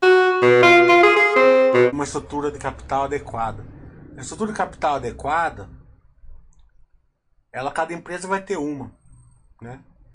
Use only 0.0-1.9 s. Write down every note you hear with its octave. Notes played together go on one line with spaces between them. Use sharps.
F#4
B2
F4
F4
G#4
G#4
C4
B2